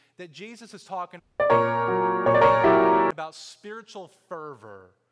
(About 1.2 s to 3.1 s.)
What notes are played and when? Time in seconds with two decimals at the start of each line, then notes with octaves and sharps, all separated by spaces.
1.40 D5
1.50 A#2 A#4 C#5
1.88 F#3
2.26 A#2 C#5
2.34 D5
2.41 A#4 C#5
2.63 F#3 E4 G4